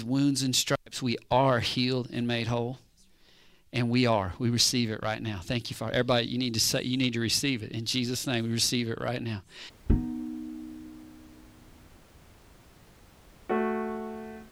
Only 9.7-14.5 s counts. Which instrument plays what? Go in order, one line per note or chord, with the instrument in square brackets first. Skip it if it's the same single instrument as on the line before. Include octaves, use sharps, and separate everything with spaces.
[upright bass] B3 D#4
[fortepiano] A3 F#4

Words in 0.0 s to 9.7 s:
wounds and stripes we are healed and made whole. And we are. We receive it right now. Thank you, Father. Everybody, you need to say you need to receive it. In Jesus' name, we receive it right now.